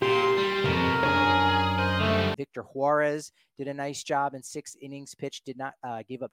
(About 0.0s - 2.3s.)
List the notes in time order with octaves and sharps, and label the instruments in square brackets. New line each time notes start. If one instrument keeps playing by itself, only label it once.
[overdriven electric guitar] A#2 [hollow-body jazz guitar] G4 [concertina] C6
[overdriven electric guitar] G3 [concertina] C6
[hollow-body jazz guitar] B1 F2 [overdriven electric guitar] B2 [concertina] A#4
[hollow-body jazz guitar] F#2 D4 C#5 [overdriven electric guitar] G#4
[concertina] C5 [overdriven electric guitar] D#5
[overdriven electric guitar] D3 G3 [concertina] A3